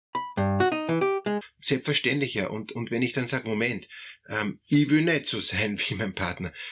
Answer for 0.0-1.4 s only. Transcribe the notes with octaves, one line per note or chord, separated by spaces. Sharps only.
B5
G2
F#4
D#4
E3
G4
G#3